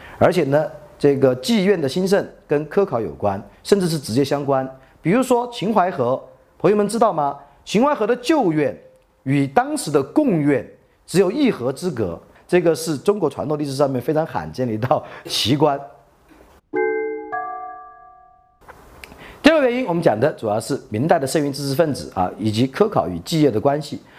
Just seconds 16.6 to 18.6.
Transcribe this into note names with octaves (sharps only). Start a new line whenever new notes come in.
D#4 F#4 A4 G#5 G6 C7
F5 F#5 D6 G#6